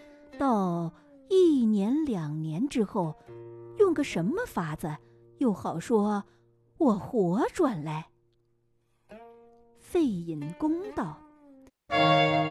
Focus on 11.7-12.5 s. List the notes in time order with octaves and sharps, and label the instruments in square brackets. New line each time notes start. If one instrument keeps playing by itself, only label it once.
[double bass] D#3 [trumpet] C#5 [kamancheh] F5